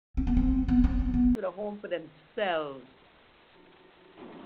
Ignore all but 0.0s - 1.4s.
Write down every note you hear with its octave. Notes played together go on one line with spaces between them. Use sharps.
C4
B3
C4
B3
C4
C4
B3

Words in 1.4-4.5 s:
with a home for themselves.